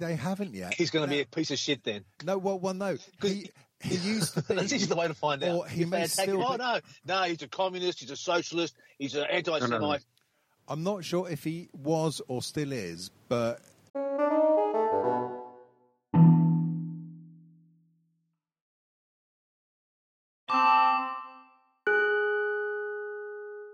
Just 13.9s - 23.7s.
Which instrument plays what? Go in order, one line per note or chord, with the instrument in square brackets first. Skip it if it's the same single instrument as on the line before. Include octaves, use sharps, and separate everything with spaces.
[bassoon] C#4
D4
D#4
G#4
A3
G2
B2
[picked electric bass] E3 B3 D4
[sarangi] C4 [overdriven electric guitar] A5 [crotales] D6 E6
[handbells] G#4 F#6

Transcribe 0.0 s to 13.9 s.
they haven't yet. He's going to be a piece of shit then. no. Well, well, no. He he used to be. That's just the way to find out. Or he If they may attack still him, oh be- no, no, he's a communist, he's a socialist, he's an anti-Semite. I'm not sure if he was or still is, but